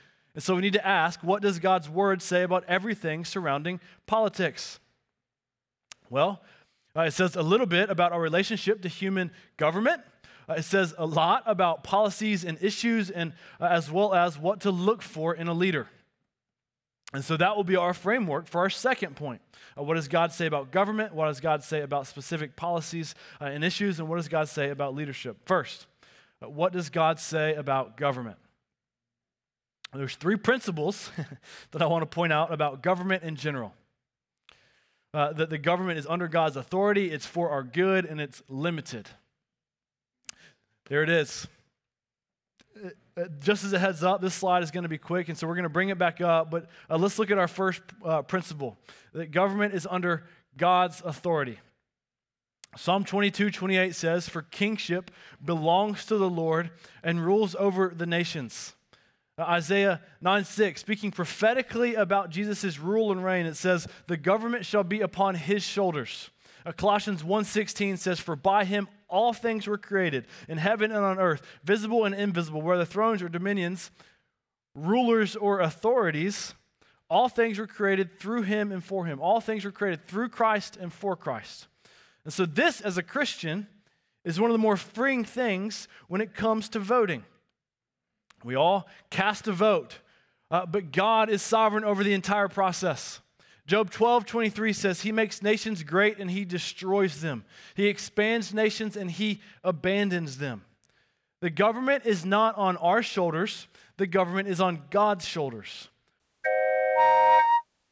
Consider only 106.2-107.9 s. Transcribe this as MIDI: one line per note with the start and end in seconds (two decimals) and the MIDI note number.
106.45 107.38 72
106.45 107.38 75
106.45 107.38 78
106.96 107.56 82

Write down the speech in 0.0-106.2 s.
And so we need to ask what does God's word say about everything surrounding politics? Well, uh, it says a little bit about our relationship to human government. Uh, it says a lot about policies and issues, and uh, as well as what to look for in a leader. And so that will be our framework for our second point. Uh, what does God say about government? What does God say about specific policies uh, and issues? And what does God say about leadership? First, uh, what does God say about government? There's three principles that I want to point out about government in general. Uh, that the government is under God's authority, it's for our good, and it's limited. There it is. Uh, just as a heads up, this slide is going to be quick, and so we're going to bring it back up. But uh, let's look at our first uh, principle that government is under God's authority. Psalm 22, 28 says, For kingship belongs to the Lord and rules over the nations. Uh, Isaiah 9, 6, speaking prophetically about Jesus' rule and reign, it says, The government shall be upon his shoulders. Uh, Colossians 1:16 says for by him all things were created in heaven and on earth visible and invisible whether thrones or dominions rulers or authorities all things were created through him and for him all things were created through Christ and for Christ. And so this as a Christian is one of the more freeing things when it comes to voting. We all cast a vote, uh, but God is sovereign over the entire process. Job 12, 23 says, He makes nations great and He destroys them. He expands nations and He abandons them. The government is not on our shoulders, the government is on God's shoulders.